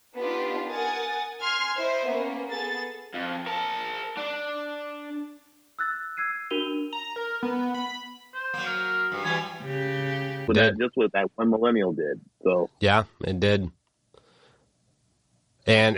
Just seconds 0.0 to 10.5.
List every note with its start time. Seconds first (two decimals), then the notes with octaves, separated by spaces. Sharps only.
0.18 B3 D4 D#4 F4 G4
0.69 A#4 F#5 G#5 D#6 A6
1.42 G#5 C6 F6 G#6
1.77 E4 C5 D#5 E5
2.07 A#3 B3 C#4
2.50 B3 G#4 A4 A6
3.14 F2
3.47 A#4 A5
4.17 D4
5.79 E6 F#6 A6
6.17 E6 G#6 C7 D#7
6.50 D4 F#4 A#4 D#7 F7 G7
6.92 A#5
7.16 A#4
7.43 B3
7.74 B5
8.34 C5
8.54 F#3 A#3
8.66 A#4
9.12 G2
9.25 E3 F#3 G3 G#5
9.62 C#3 G4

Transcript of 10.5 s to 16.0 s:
what did. that, just what that one millennial did. So yeah, it did. And